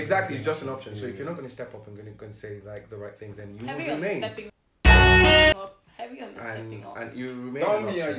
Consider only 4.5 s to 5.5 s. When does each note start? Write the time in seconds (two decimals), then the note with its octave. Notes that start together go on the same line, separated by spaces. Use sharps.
4.86 B1 F#2 F#4 A5
5.25 D#4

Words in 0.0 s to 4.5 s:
exactly it's just an option so Yeah, if you're not going to step up and going to say like the right things then you will Heavy on the remain stepping